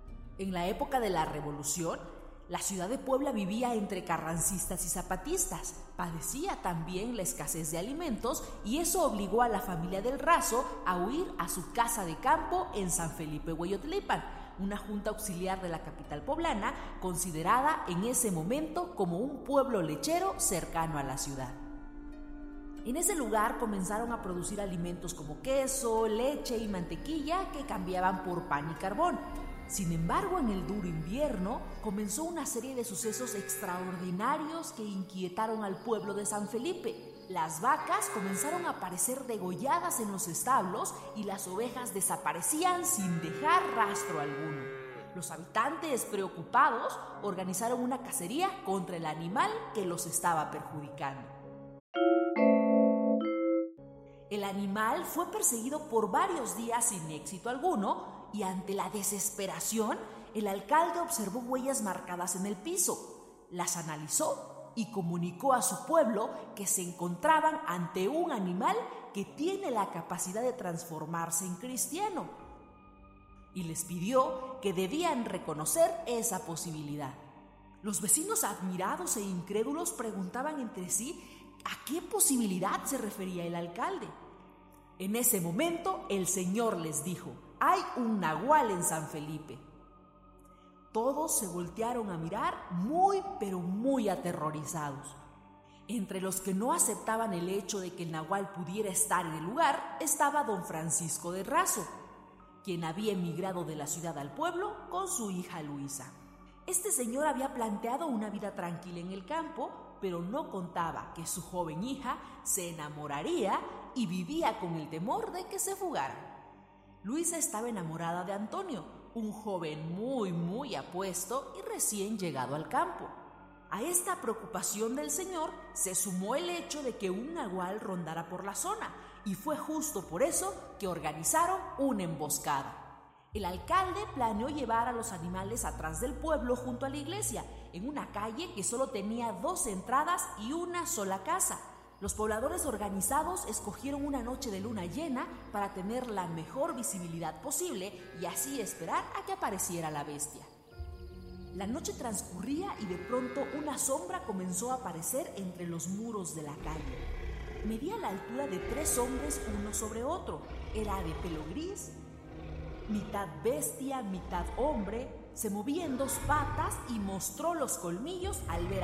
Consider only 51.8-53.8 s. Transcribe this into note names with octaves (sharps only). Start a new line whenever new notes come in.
E4 F4 C#5 F5
A3 C#4 B4 C5 D5 E5
E4 C5